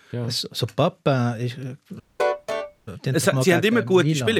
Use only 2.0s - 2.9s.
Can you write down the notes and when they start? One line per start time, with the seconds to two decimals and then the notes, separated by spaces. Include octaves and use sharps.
2.20 A3 D4 F#4 B4
2.48 A3 D4 G4